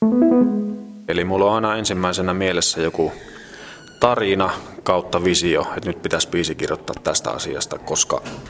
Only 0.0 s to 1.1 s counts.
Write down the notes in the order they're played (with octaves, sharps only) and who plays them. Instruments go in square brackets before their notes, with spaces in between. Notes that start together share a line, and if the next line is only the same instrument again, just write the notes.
[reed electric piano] A3
B3
E4
B3
G#3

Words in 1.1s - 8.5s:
Eli mulla on aina ensimmäisenä mielessä joku tarina kautta visio, että nyt pitäisi biisi kirjoittaa tästä asiasta, koska